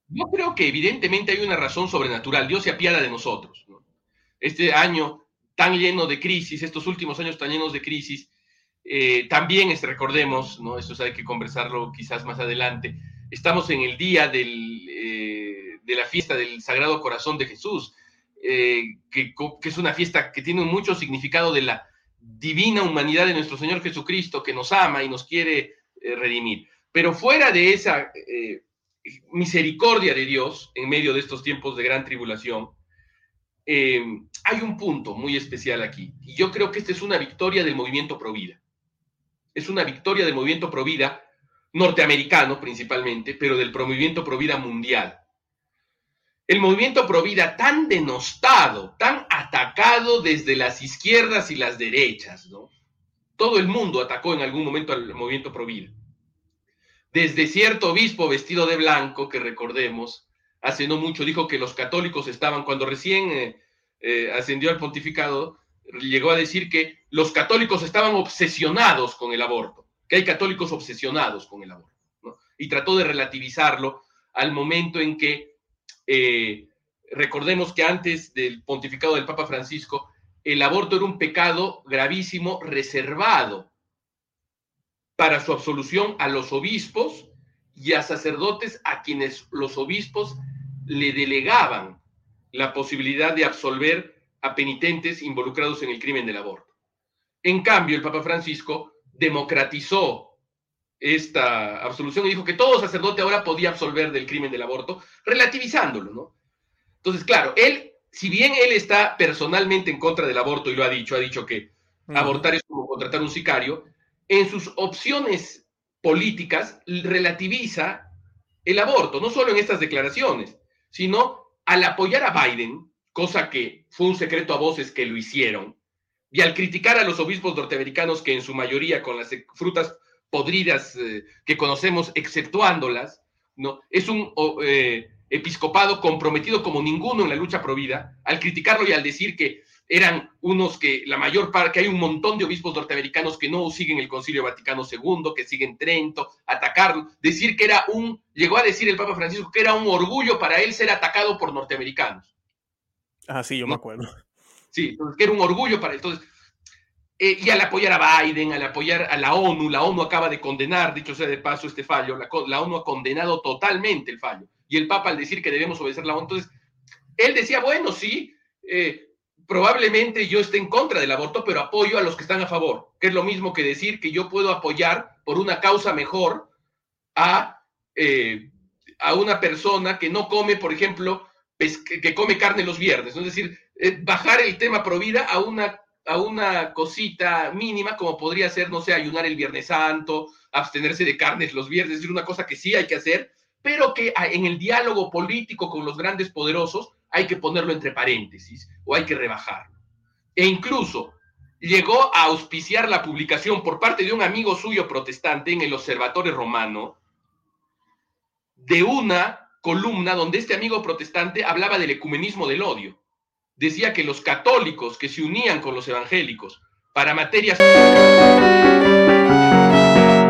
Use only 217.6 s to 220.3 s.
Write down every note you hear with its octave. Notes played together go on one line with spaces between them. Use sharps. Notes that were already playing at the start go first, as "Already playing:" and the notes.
Already playing: G3 C#5
B3 D4 F#4
G3 C#5
B3 D4 F#4
G3 F#4
C#4 G4
G3 D5
C#4 G4
C#3 F#5
F#3 A#3
C#3 E5
F#3 A#3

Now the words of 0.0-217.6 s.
Yo creo que evidentemente hay una razón sobrenatural. Dios se apiada de nosotros. ¿no? Este año tan lleno de crisis, estos últimos años tan llenos de crisis, eh, también es, recordemos, ¿no? Eso hay que conversarlo quizás más adelante, estamos en el día del, eh, de la fiesta del Sagrado Corazón de Jesús, eh, que, que, es una fiesta que tiene mucho significado de la divina humanidad de nuestro Señor Jesucristo, que nos ama y nos quiere redimir. Pero fuera de esa misericordia de Dios en medio de estos tiempos de gran tribulación, eh, hay un punto muy especial aquí, y yo creo que esta es una victoria del movimiento Provida. Es una victoria del movimiento Provida norteamericano principalmente, pero del movimiento Provida mundial. el movimiento Provida tan denostado, tan atacado desde las izquierdas y las derechas, ¿no? Todo el mundo atacó en algún momento al movimiento Provida. Desde cierto obispo vestido de blanco, que recordemos, hace no mucho dijo que los católicos estaban, cuando recién eh, eh, ascendió al pontificado, llegó a decir que los católicos estaban obsesionados con el aborto, que hay católicos obsesionados con el aborto, ¿no? y trató de relativizarlo al momento en que, eh, recordemos que antes del pontificado del Papa Francisco, el aborto era un pecado gravísimo reservado para su absolución a los obispos y a sacerdotes a quienes los obispos le delegaban la posibilidad de absolver a penitentes involucrados en el crimen del aborto. En cambio, el Papa Francisco democratizó esta absolución y dijo que todo sacerdote ahora podía absolver del crimen del aborto, relativizándolo, ¿no? Entonces, claro, él si bien él está personalmente en contra del aborto y lo ha dicho, ha dicho que abortar es como contratar un sicario, en sus opciones políticas relativiza el aborto, no solo en estas declaraciones, sino al apoyar a Biden, cosa que fue un secreto a voces que lo hicieron, y al criticar a los obispos norteamericanos que en su mayoría con las frutas podridas eh, que conocemos, exceptuándolas, ¿no? es un eh, episcopado comprometido como ninguno en la lucha pro vida, al criticarlo y al decir que eran unos que la mayor parte, que hay un montón de obispos norteamericanos que no siguen el Concilio Vaticano II, que siguen Trento, atacarlo, decir que era un, llegó a decir el Papa Francisco que era un orgullo para él ser atacado por norteamericanos. Ah, sí, yo me acuerdo. Sí, entonces que era un orgullo para él. Entonces, eh, y al apoyar a Biden, al apoyar a la ONU, la ONU acaba de condenar, dicho sea de paso, este fallo, la, la ONU ha condenado totalmente el fallo y el Papa al decir que debemos obedecer la ONU. Entonces, él decía, bueno, sí, eh, probablemente yo esté en contra del aborto, pero apoyo a los que están a favor, que es lo mismo que decir que yo puedo apoyar por una causa mejor a, eh, a una persona que no come, por ejemplo, que come carne los viernes. Es decir, eh, bajar el tema pro vida a una, a una cosita mínima, como podría ser, no sé, ayunar el Viernes Santo, abstenerse de carnes los viernes, es decir, una cosa que sí hay que hacer, pero que en el diálogo político con los grandes poderosos hay que ponerlo entre paréntesis o hay que rebajarlo. E incluso llegó a auspiciar la publicación por parte de un amigo suyo protestante en el Observatorio Romano de una columna donde este amigo protestante hablaba del ecumenismo del odio. Decía que los católicos que se unían con los evangélicos para materias